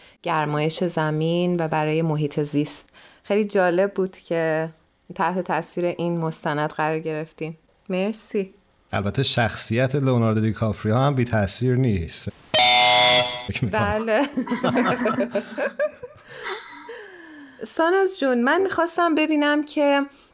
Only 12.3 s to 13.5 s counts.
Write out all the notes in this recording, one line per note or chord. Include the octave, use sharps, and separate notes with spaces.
D#5 F#5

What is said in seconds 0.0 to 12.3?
گرمایش زمین و برای محیط زیست. خیلی جالب بود که تحت تاثیر این مستند قرار گرفتیم مرسی. البته شخصیت لئوناردو دیکاپریو هم بی تاثیر نیست.